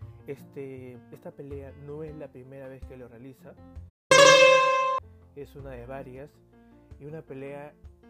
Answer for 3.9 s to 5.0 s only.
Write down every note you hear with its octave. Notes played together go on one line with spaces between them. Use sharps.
C5
C#5
C5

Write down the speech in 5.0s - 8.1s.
es una de varias y una pelea